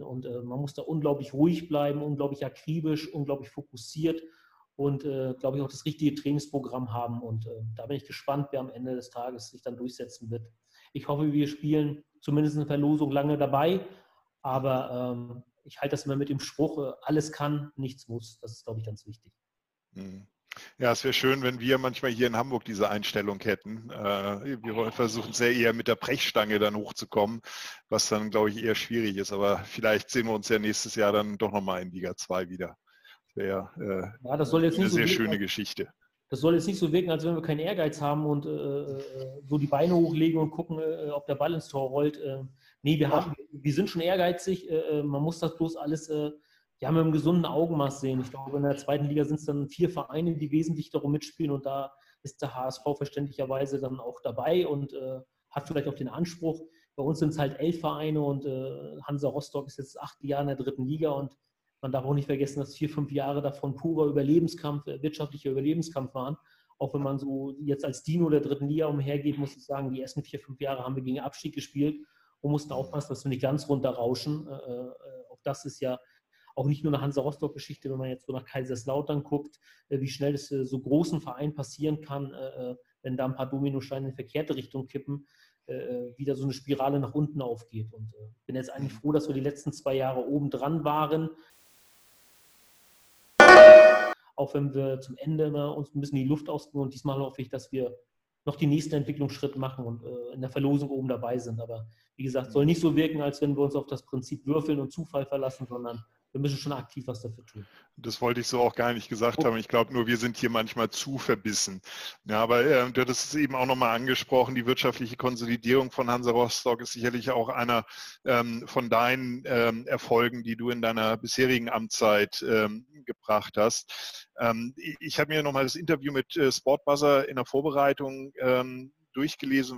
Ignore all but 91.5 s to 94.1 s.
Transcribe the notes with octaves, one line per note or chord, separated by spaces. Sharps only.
D4
F#4
D#5